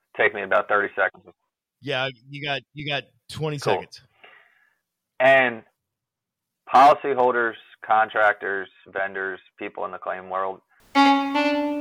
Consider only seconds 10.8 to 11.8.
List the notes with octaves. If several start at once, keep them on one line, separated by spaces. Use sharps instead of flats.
C#4
D4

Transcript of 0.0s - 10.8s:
Take me about thirty seconds. Yeah, you got you got 20 Cool. seconds. And policyholders, contractors, vendors, people in the claim world,